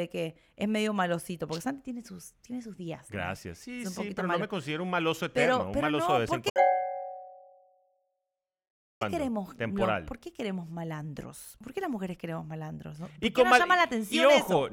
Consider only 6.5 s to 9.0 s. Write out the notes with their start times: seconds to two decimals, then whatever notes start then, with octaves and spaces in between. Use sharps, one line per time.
6.56 C#5 D5 F#5 G5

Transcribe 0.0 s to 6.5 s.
de que es medio malosito, porque Santi tiene sus, tiene sus días. ¿no? Gracias. Sí, Es un sí, pero malo. no me considero un maloso eterno, Pero, un maloso no, de vez ¿por en qué